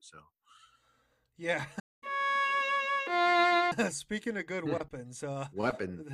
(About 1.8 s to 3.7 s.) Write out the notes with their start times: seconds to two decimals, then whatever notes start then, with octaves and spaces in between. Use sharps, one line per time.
2.08 C#5
3.10 F4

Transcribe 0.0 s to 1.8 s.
So Yeah,